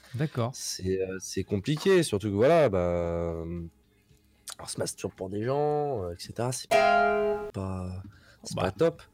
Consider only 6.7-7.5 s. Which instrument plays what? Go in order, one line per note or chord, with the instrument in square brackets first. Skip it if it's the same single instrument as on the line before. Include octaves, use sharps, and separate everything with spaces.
[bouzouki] G#3 E5 F5 G5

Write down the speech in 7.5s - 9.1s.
pas, c'est Bah, pas top.